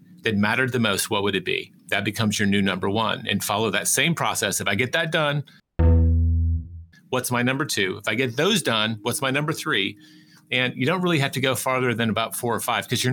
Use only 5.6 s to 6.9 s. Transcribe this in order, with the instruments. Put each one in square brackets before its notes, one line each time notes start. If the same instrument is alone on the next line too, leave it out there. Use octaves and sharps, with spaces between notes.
[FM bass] E2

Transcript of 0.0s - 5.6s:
that mattered the most, what would it be? That becomes your new number one. And follow that same process. If I get that done,